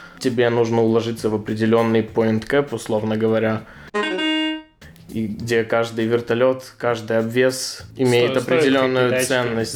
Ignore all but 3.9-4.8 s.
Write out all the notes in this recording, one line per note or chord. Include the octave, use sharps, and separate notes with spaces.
G#3
D#4
F#3
D#4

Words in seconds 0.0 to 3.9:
Тебе нужно уложиться в определенный point cap, условно говоря,